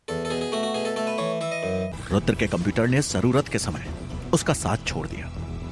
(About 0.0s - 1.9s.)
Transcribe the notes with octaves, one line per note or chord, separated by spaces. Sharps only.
E2 A4
A4
B2 G#4
G#4
A3 F#4
F#4
B2 G#4
A4
A3 A4
B4
E3 C#5
E3 E5
D#5
F#2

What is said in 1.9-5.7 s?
रुद्र के कंप्यूटर ने ज़रूरत के समय उसका साथ छोड़ दिया।